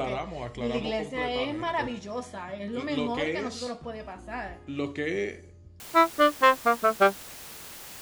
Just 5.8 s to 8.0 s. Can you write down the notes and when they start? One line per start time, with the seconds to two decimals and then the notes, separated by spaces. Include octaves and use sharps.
5.96 E4
6.20 D4
6.43 C4
6.66 A#3
6.84 A3
7.01 G3